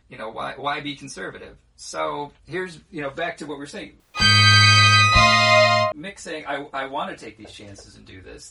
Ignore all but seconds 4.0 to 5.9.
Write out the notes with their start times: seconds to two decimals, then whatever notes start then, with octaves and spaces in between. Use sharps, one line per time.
4.20 G#2 D#6 G6 B6 C#7
5.15 A2 D#5 F5 C6